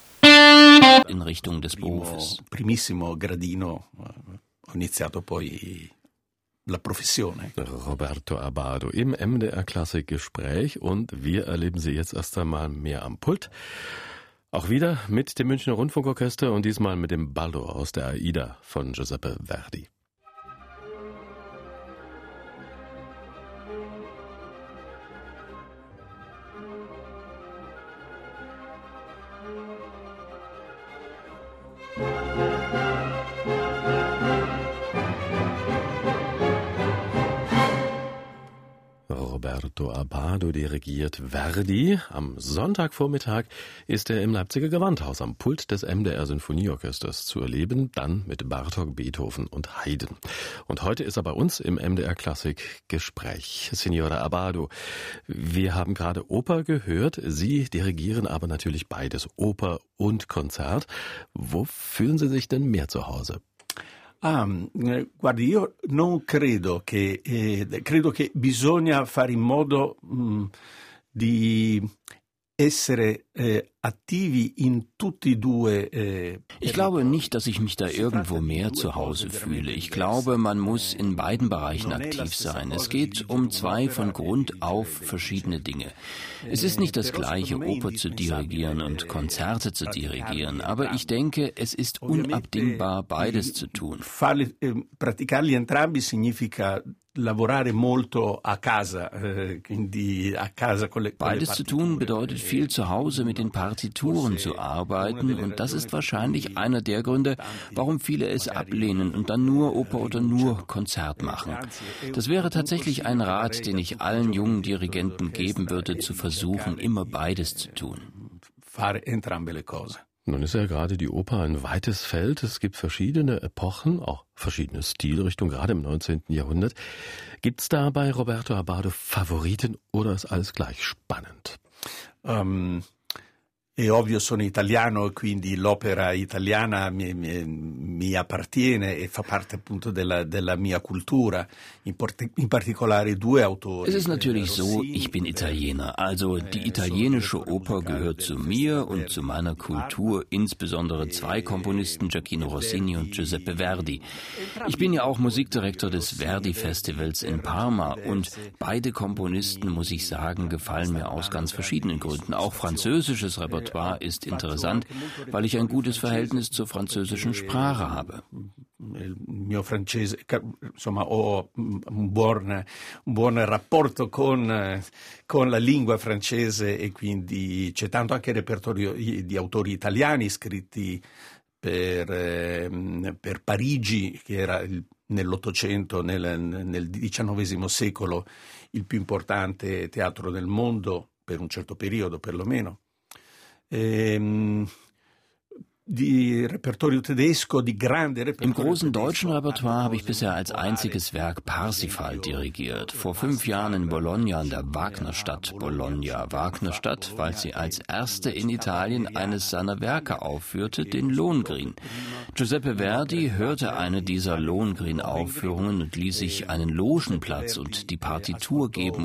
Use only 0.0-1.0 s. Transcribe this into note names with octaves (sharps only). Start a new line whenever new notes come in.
D4
C4